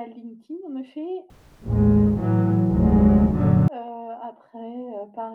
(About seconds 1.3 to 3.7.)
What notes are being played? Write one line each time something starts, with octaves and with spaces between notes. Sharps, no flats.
A1 D#2 G#3
A2 E3 F#3
F1 D2 G#2 F#3 G#3
F#2 A#2 D3 F#3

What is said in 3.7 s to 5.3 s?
Euh, après, euh, par